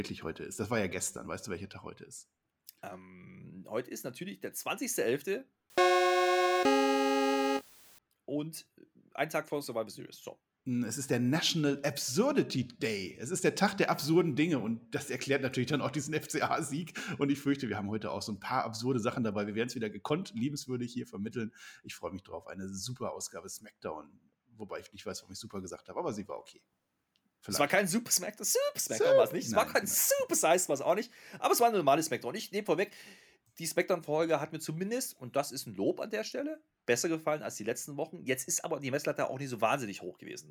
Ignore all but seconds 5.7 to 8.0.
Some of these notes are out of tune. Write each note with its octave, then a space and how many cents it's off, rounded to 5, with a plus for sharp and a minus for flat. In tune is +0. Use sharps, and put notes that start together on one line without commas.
F#4 -45 C#5 -30 F#5 +0
C#4 -40 G#4 +0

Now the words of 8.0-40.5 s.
und ein Tag vor Survivor Series. So. Es ist der National Absurdity Day. Es ist der Tag der absurden Dinge und das erklärt natürlich dann auch diesen FCA-Sieg. Und ich fürchte, wir haben heute auch so ein paar absurde Sachen dabei. Wir werden es wieder gekonnt, liebenswürdig hier vermitteln. Ich freue mich drauf. Eine super Ausgabe SmackDown. Wobei ich nicht weiß, warum ich super gesagt habe, aber sie war okay. Es war kein Super Smackdown. Super Smackdown war es nicht. Es war Nein, kein nein. Super Size, war es auch nicht. Aber es war eine normale Smackdown. Ich nehme vorweg, die Smackdown-Folge hat mir zumindest, und das ist ein Lob an der Stelle, besser gefallen als die letzten Wochen. Jetzt ist aber die Messlatte auch nicht so wahnsinnig hoch gewesen.